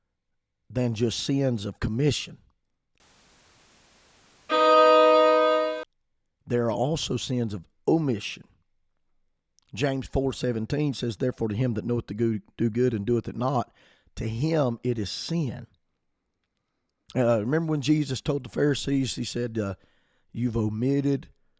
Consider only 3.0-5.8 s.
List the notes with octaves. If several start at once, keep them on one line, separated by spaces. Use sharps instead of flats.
D#4 B4